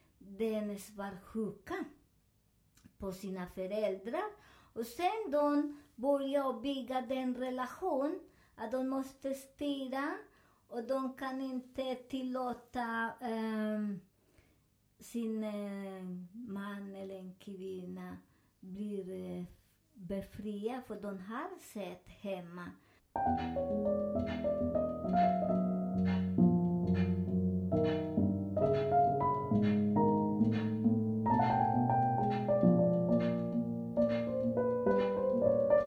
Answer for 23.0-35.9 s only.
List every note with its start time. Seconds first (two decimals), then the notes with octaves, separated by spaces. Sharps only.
23.16 G5
23.26 E2 F#5
23.56 C#5
23.70 G#3
23.85 D5
24.15 E2 E5
24.44 D5
24.60 E2
24.75 D#5
25.04 F#3 E5
25.13 F5
25.23 E5
25.42 D#5
25.49 F#3 E5
25.94 F#2
26.38 F3
26.83 F#2
27.27 F#2
27.72 D#3 E5
28.17 G2
28.57 D#5
28.61 C#3 E5
28.91 F5
29.07 C#3
29.20 B5
29.51 G#2
29.96 D#3 A#5
30.40 A2
30.84 A2
31.26 A#5
31.30 B2 A5
31.39 F#5
31.50 G5
31.60 G#5
31.74 B2
31.90 G5
32.18 G#3 G5
32.48 D5
32.63 F3
32.79 D5
33.09 A#2 D5
33.52 A#2
33.97 A#2 D5
34.27 C5
34.42 A#2
34.57 B4
34.86 G3 B4
35.16 C5
35.32 A#2
35.42 D5
35.46 C#5
35.70 D5